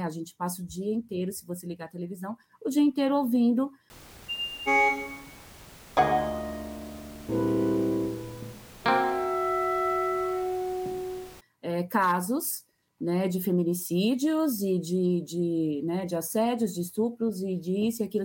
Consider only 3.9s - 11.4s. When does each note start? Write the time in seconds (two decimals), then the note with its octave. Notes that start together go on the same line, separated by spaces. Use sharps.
4.29 F7
4.67 C#4 G#4 C#7
5.97 D2 A#3 F4 G#4 A#4 D#5 F#5
7.29 C2 A#2 G#3 B4
8.86 A#3 C4 F#4 E5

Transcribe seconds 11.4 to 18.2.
é, casos né, de feminicídios e de, de, né, de assédios, de estupros e disso e aquilo,